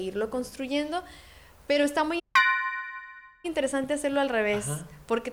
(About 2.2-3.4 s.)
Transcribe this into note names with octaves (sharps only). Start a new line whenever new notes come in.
C6 F#6 A6 A#6 D7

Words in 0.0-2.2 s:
irlo construyendo, pero está muy